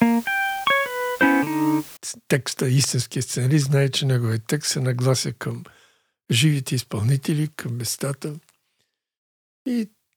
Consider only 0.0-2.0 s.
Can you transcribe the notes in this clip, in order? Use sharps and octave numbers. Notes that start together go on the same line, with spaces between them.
A#3
G5
C#5 C#6
B4
B3 C#4 E4 C5
D3 D#4